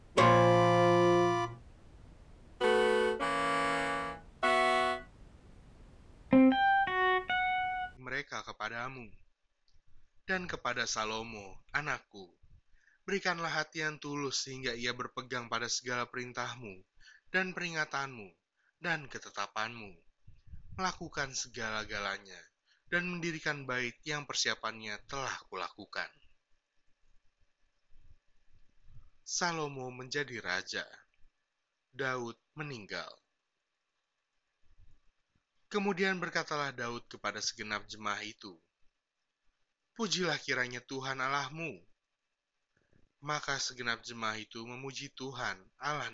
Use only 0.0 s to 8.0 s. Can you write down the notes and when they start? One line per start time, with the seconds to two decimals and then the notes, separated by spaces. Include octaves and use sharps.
0.18 A#2 F3 F4 C5 C#5 B5 D6
2.61 A3 B3 F#4
3.20 E3 A#3 C#4
4.44 B3 F#4 E5
6.33 C4
6.52 G5
6.87 F#4
7.30 F#5